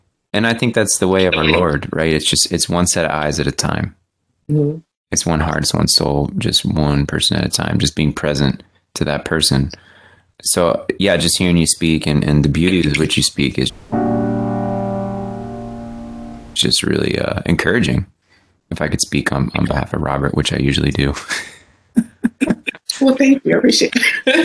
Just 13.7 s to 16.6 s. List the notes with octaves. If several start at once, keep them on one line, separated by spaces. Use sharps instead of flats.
A#2 G3 D4 F#4